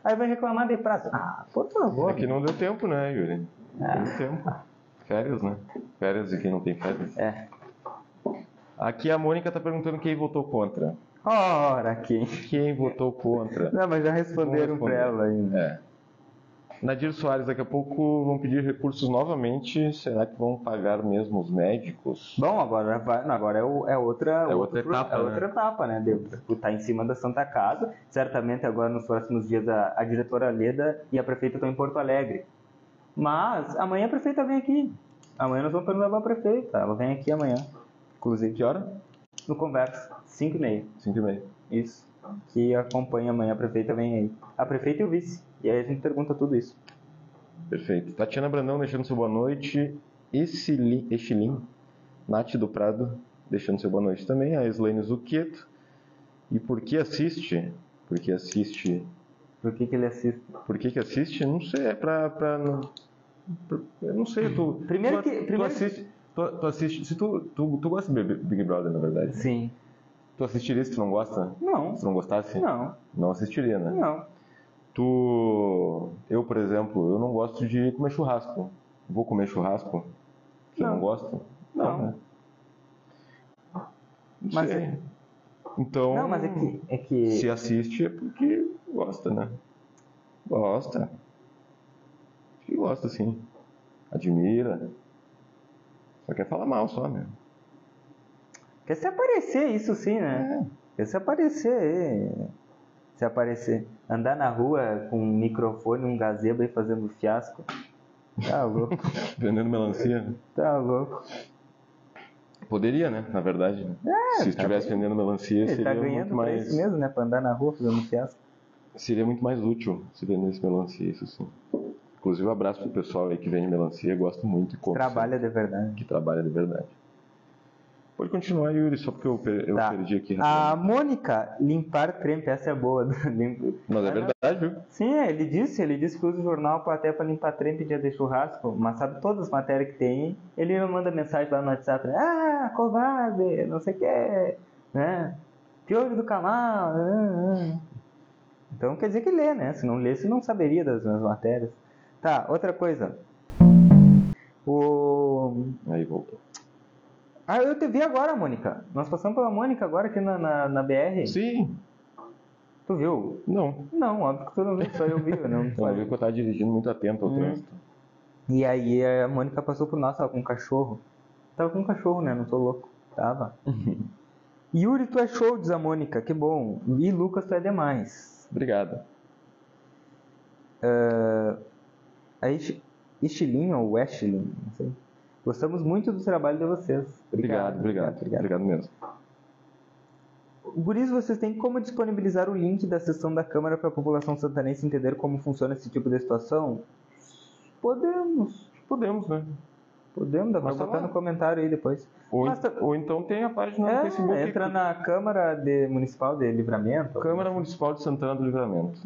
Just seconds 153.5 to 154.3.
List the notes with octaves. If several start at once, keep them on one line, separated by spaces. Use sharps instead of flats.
F3 A#3
D3 G3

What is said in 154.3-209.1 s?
O... Aí voltou. Ah, eu te vi agora, Mônica. Nós passamos pela Mônica agora aqui na, na, na BR. Sim. Tu viu? Não. Não, óbvio que tu não viu, só eu vi. Eu não, eu vi que eu tava dirigindo muito atento ao hum. trânsito. E aí a Mônica passou por nós, tava com um cachorro. Tava com um cachorro, né? Não tô louco. Tava. Yuri, tu é show, diz a Mônica, que bom. E Lucas, tu é demais. Obrigado. Uh, aí, Estilin ou Westlin, não sei. Gostamos muito do trabalho de vocês. Obrigado, obrigado, obrigado, obrigado, obrigado mesmo. Guris, vocês têm como disponibilizar o link da sessão da Câmara para a população santanense entender como funciona esse tipo de situação? Podemos. Podemos, né? Podemos, dá pra botar lá. no comentário aí depois. Ou, Basta... ou então tem a página é, no Facebook. Entra na Câmara de Municipal de Livramento. Câmara Municipal de Santana do Livramento.